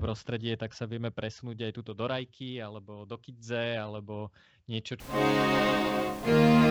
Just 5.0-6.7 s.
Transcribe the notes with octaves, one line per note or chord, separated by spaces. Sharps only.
C#3 G#3 D#4 F#4 C5
D#2 D#3 A#3 F4